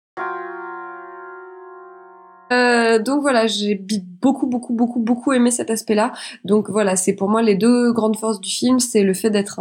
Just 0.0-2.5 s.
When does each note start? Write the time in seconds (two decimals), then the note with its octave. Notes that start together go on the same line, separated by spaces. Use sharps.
0.17 F#3 F4 G5